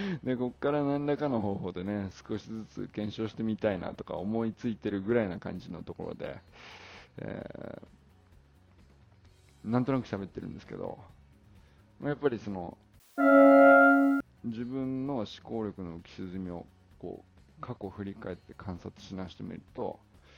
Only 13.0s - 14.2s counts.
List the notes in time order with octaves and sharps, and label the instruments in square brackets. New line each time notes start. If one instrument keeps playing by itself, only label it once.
[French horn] C#4 [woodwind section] E5 F5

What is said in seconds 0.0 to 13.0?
で、こっから何らかの方法でね、少しずつ検証してみたいなとか思いついてるぐらいな感じのところで、えー、なんとなく喋ってるんですけど、やっぱりその、